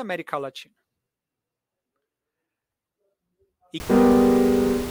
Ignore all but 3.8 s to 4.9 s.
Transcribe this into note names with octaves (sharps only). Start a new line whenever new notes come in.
G3 G#3 B3 G4 G#4 A#4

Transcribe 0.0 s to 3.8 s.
a América Latina. E